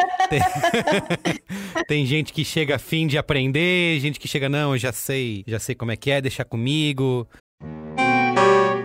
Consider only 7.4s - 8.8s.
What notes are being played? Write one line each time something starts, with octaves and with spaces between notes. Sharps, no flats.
D#2
B2 A3 C4 F#4 G5
G3 G4 C#5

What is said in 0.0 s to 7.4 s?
tem, tem, gente que chega a fim de aprender, gente que chega não, eu já sei, já sei como é que é, deixa comigo,